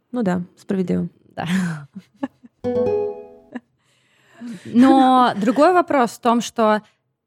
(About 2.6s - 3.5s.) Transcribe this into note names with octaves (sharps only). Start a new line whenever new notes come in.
B3
A3
G#4